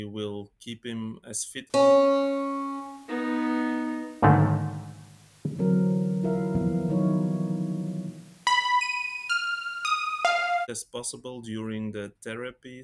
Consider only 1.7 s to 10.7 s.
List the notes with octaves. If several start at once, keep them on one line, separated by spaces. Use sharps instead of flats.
C#4
B3 D#4
B1 G#2 D3 D#3 A3 A#3
D3 E3 F#3 C4 A#4
E4 F4 A#4 E5 F5
B2 E3 F3 A#3 B3 F5
D#3 E3 F#3 D#4 E4 C#5
B5
D#7
F6
D#6
F5